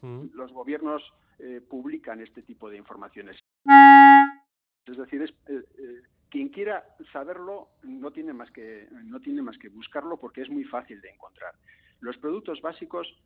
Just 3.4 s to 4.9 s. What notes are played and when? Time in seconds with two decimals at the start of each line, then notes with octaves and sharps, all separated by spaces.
3.68 C#4